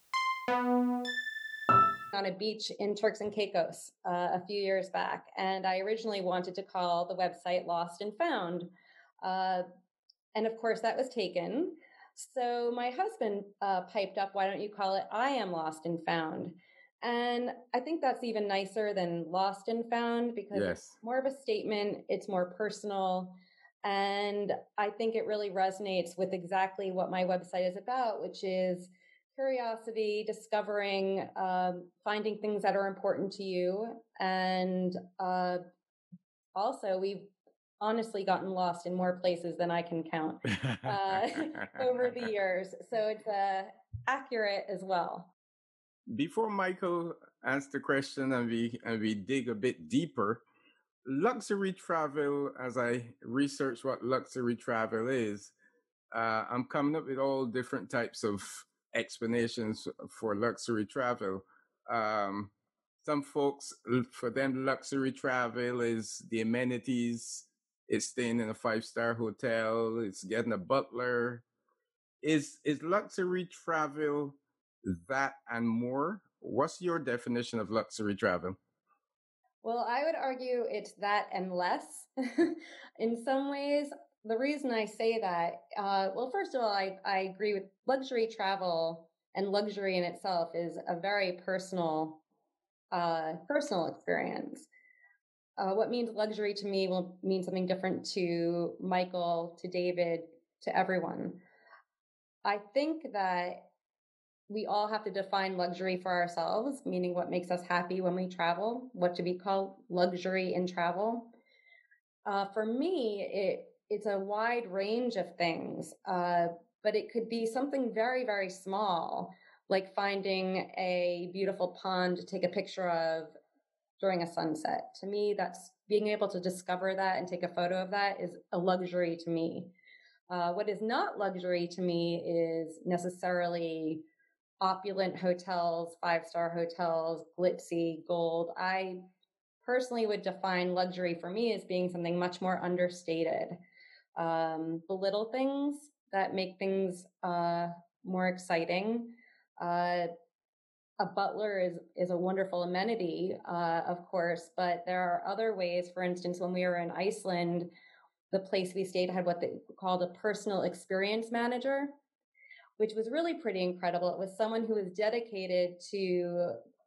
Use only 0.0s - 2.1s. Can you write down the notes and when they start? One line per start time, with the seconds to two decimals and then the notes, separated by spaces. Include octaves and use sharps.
0.14 C6
0.48 B3
1.05 A6
1.69 E6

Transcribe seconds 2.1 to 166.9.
on a beach in Turks and Caicos uh, a few years back, and I originally wanted to call the website Lost and Found. Uh, and of course, that was taken. So my husband uh, piped up, why don't you call it I Am Lost and Found? And I think that's even nicer than Lost and Found because Yes. it's more of a statement, it's more personal. And I think it really resonates with exactly what my website is about, which is curiosity, discovering, um, finding things that are important to you. And uh, also, we've honestly gotten lost in more places than I can count uh, over the years. So it's uh, accurate as well. Before Michael asks the question and we and we dig a bit deeper, luxury travel, as I research what luxury travel is, uh, I'm coming up with all different types of explanations for luxury travel. Um, some folks, for them, luxury travel is the amenities. It's staying in a five star hotel. It's getting a butler. Is is luxury travel that and more? What's your definition of luxury travel? Well, I would argue it's that and less. in some ways, the reason I say that, uh, well, first of all, I, I agree with luxury travel and luxury in itself is a very personal, uh, personal experience. Uh, what means luxury to me will mean something different to Michael, to David, to everyone. I think that we all have to define luxury for ourselves, meaning what makes us happy when we travel, what do we call luxury in travel. Uh, for me, it it's a wide range of things, uh, but it could be something very, very small, like finding a beautiful pond to take a picture of during a sunset. To me, that's being able to discover that and take a photo of that is a luxury to me. Uh, what is not luxury to me is necessarily opulent hotels, five star hotels, glitzy, gold. I personally would define luxury for me as being something much more understated. Um, the little things that make things uh, more exciting. Uh, a butler is is a wonderful amenity, uh, of course, but there are other ways. For instance, when we were in Iceland, the place we stayed had what they called a personal experience manager, which was really pretty incredible. It was someone who was dedicated to